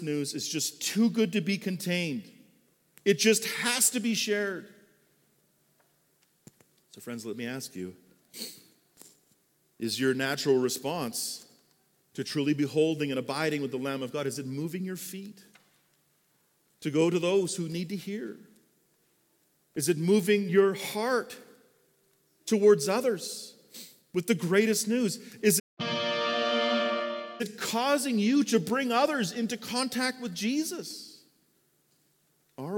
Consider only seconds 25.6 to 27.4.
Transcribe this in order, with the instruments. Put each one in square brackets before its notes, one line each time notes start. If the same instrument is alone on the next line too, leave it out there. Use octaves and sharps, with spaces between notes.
[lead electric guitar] A#3 [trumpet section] D#4 F4 D5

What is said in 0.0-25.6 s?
news is just too good to be contained. It just has to be shared. So, friends, let me ask you is your natural response to truly beholding and abiding with the Lamb of God, is it moving your feet? To go to those who need to hear? Is it moving your heart towards others with the greatest news? Is